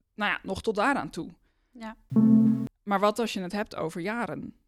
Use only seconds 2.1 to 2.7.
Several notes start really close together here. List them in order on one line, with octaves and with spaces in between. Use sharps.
C3 A3 C4